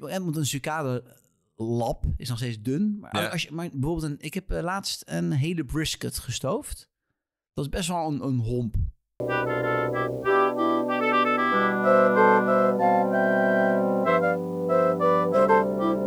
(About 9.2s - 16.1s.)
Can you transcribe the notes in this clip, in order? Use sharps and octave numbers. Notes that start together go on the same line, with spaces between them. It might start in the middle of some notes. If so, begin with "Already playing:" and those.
Already playing: C2 B2 B3 D4
G4 B4
F4 A4
F4 A4
E4 G4
B2 B3 D4 E4 G4
E4 G4
G4
A4
G4
A4
E4 G4
B2 G3 B3 D4
C5 E5
A4 C5
C5 E5
B2 G3 C4 F5 A5
E5 G5
G2 F3 B3 C5 E5
D5 F5
C5 E5
B4 D5
D2 C3 G3 C5 E5
A4 C5
E4 G4